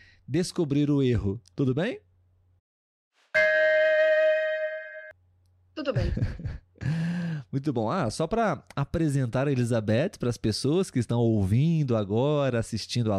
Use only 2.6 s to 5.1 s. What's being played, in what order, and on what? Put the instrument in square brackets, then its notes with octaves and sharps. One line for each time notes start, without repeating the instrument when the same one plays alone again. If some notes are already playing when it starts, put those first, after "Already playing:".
[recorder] D#5 [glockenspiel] G6 G#6 C7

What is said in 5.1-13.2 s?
Tudo bem. Muito bom. Ah, só para apresentar a Elizabeth para as pessoas que estão ouvindo agora, assistindo a